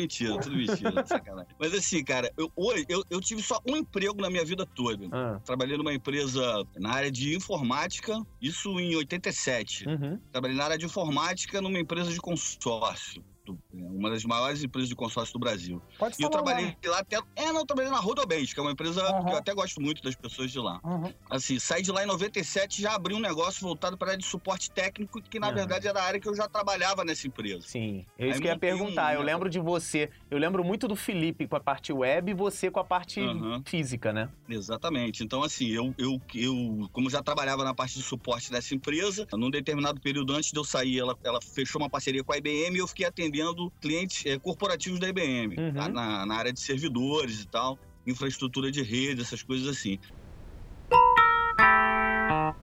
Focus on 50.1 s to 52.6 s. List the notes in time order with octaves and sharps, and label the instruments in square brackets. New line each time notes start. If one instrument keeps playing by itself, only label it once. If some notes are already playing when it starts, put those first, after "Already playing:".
[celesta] B4 A#5 B5
[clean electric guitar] A#4 [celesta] E6
[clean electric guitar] A3 G4 [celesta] B5 E6 A6
[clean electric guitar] D#3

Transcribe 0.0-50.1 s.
Mentira, tudo mentira, sacanagem. Mas assim, cara, eu, hoje eu, eu tive só um emprego na minha vida toda. Ah, Trabalhei numa empresa na área de informática, isso em 87. uhum. Trabalhei na área de informática numa empresa de consórcio. Do- Uma das maiores empresas de consórcio do Brasil. Pode E eu trabalhei lá até. É, não, eu trabalhei na Rodobens, que é uma empresa Aham. que eu até gosto muito das pessoas de lá. Uhum. Assim, saí de lá em 97 e já abri um negócio voltado para a área de suporte técnico, que na Aham. verdade era a área que eu já trabalhava nessa empresa. Sim, é isso Aí que eu ia montei um- perguntar. Eu lembro de você, eu lembro muito do Felipe com a parte web e você com a parte física, né? Exatamente. Então, assim, eu, eu, eu, como já trabalhava na parte de suporte dessa empresa, num determinado período antes de eu sair, ela, ela fechou uma parceria com a IBM e eu fiquei atendendo clientes eh, corporativos da IBM, Uhum. tá? na, na área de servidores e tal. Infraestrutura de rede, essas coisas assim.